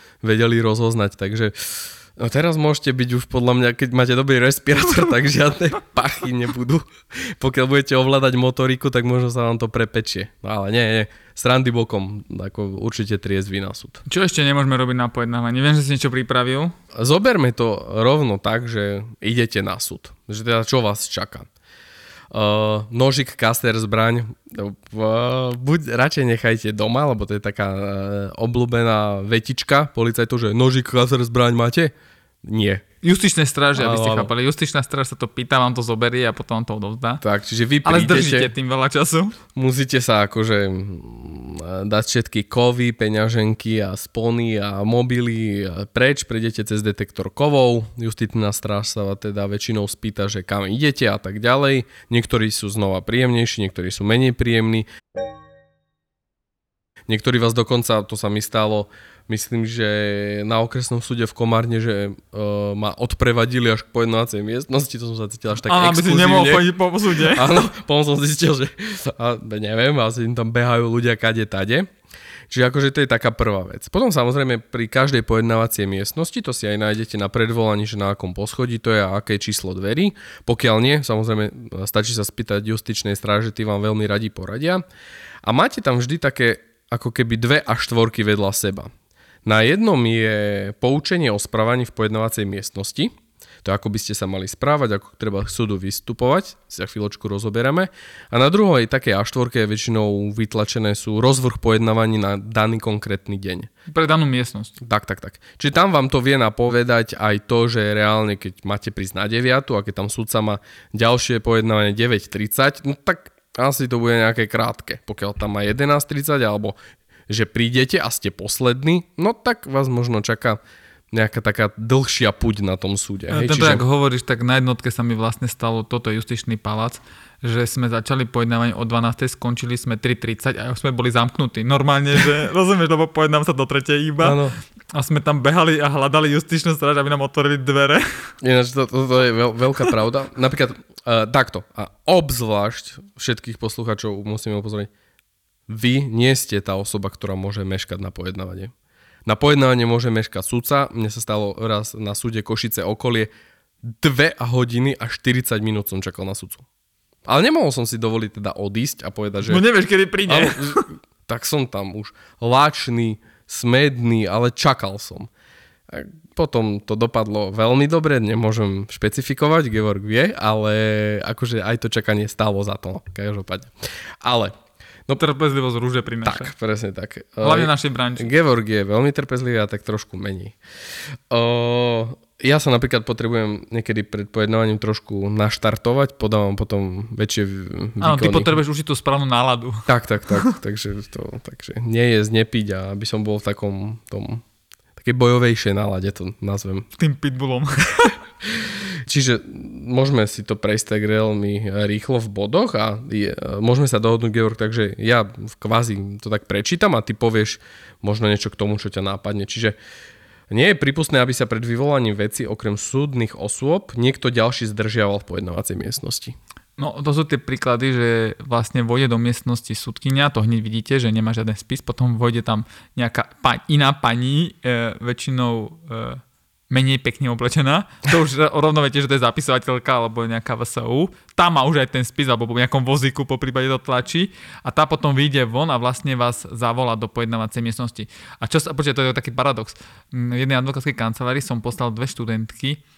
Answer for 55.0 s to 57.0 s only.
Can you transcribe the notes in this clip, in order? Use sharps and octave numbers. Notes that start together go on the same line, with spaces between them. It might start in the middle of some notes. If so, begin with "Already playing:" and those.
G#1 C#2 D#3 C#5 G5 A#6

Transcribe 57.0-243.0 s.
niektorí vás dokonca, to sa mi stalo, myslím, že na okresnom súde v Komárne, že uh, ma odprevadili až k pojednávacej miestnosti, to som sa cítil až tak Áno, exkluzívne. nemohol chodiť po súde. Áno, potom som zistil, že a, neviem, asi im tam behajú ľudia kade tade. Čiže akože to je taká prvá vec. Potom samozrejme pri každej pojednávacej miestnosti, to si aj nájdete na predvolaní, že na akom poschodí to je a aké číslo dverí. Pokiaľ nie, samozrejme stačí sa spýtať justičnej stráže, tí vám veľmi radi poradia. A máte tam vždy také ako keby dve a štvorky vedľa seba. Na jednom je poučenie o správaní v pojednávacej miestnosti, to ako by ste sa mali správať, ako treba k súdu vystupovať, si za chvíľočku rozoberieme. A na druhej také A4 väčšinou vytlačené sú rozvrh pojednávaní na daný konkrétny deň. Pre danú miestnosť. Tak, tak, tak. Čiže tam vám to vie napovedať aj to, že reálne, keď máte prísť na 9 a keď tam súdca má ďalšie pojednávanie 9.30, no tak asi to bude nejaké krátke. Pokiaľ tam má 11.30 alebo že prídete a ste poslední, no tak vás možno čaká nejaká taká dlhšia puť na tom súde. Hej, Tento, ak hovoríš, tak na jednotke sa mi vlastne stalo toto justičný palác, že sme začali pojednávanie o 12. skončili sme 3.30 a už sme boli zamknutí. Normálne, že rozumieš, lebo pojednám sa do 3. iba. Áno. A sme tam behali a hľadali justičnú stráž, aby nám otvorili dvere. Ináč to, to, to je veľ, veľká pravda. Napríklad uh, takto. A obzvlášť všetkých posluchačov musíme upozorniť. Vy nie ste tá osoba, ktorá môže meškať na pojednávanie. Na pojednávanie môže meškať sudca. Mne sa stalo raz na súde Košice okolie 2 hodiny a 40 minút som čakal na sudcu. Ale nemohol som si dovoliť teda odísť a povedať, že... No nevieš, kedy príde. Áno, tak som tam už lačný, smedný, ale čakal som. A Potom to dopadlo veľmi dobre, nemôžem špecifikovať, Georg vie, ale akože aj to čakanie stálo za to, no, každopádne. Ale, No trpezlivosť rúže prináša. tak, presne tak. Hlavne Eh, našej branži. Georg je veľmi trpezlivý a tak trošku menej. O, ja sa napríklad potrebujem niekedy pred pojednávaním trošku naštartovať, podávam potom väčšie v- Áno, ty výkony. potrebuješ už tú správnu náladu. Tak, tak, tak. takže, to, takže nie je nepiť a aby som bol v takom tom takej bojovejšej nálade, to nazvem. Tým pitbullom. Čiže môžeme si to prejsť tak veľmi rýchlo v bodoch a je, môžeme sa dohodnúť, Georg, takže ja v kvázi to tak prečítam a ty povieš možno niečo k tomu, čo ťa nápadne. Čiže nie je prípustné, aby sa pred vyvolaním veci okrem súdnych osôb niekto ďalší zdržiaval v pojednávacej miestnosti. No to sú tie príklady, že vlastne vojde do miestnosti súdkynia, to hneď vidíte, že nemá žiaden spis, potom vojde tam nejaká pa- iná pani, e, väčšinou e, menej pekne oblečená. To už rovno viete, že to je zapisovateľka alebo nejaká VSU. Tá má už aj ten spis alebo po nejakom vozíku po prípade to tlačí a tá potom vyjde von a vlastne vás zavolá do pojednávacej miestnosti. A čo sa, počkaj, to je taký paradox. Mm, V jednej advokátskej kancelárii som poslal dve študentky,